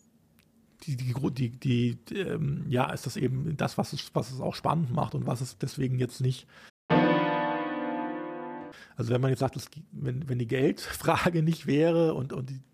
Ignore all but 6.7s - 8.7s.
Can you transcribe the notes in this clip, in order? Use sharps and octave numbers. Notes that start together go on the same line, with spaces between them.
D#3 F3 B3 D4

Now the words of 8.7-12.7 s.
also wenn man jetzt sagt, dass, wenn, wenn die Geldfrage nicht wäre und, und die,